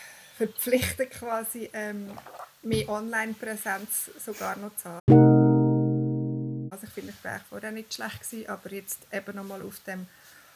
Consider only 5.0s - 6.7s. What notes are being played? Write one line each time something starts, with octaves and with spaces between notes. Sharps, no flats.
C3 A3 D#4 A#4 F#5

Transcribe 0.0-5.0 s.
verpflichtet quasi, ähm, mehr Online-Präsenz sogar noch zu haben.